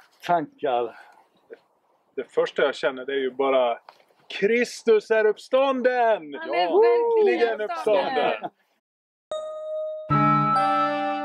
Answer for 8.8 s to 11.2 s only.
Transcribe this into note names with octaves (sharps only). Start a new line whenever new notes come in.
D#5
D3 G#3 E6
D4 G5